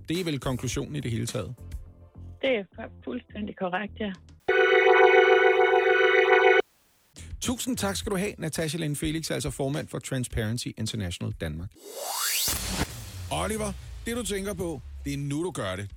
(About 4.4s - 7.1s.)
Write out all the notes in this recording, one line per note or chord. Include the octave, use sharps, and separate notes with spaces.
F#4 G4 A4 B4 F#5